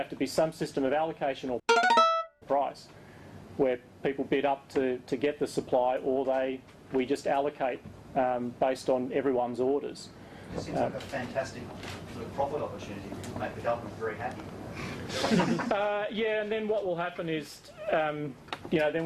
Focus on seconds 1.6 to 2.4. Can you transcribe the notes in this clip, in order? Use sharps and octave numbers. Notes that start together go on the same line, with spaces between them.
A#4
F5
F#5
A#5
E5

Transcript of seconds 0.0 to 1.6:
to have to be some system of allocation or